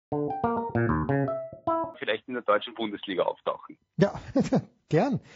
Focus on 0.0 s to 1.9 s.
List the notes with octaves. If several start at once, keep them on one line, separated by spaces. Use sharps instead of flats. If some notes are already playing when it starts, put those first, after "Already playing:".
D3
G5
A#3
A#4
A#2
D#2
C#3
E5
E4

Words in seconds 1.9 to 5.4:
vielleicht in der deutschen Bundesliga auftauchen. Ja, gern,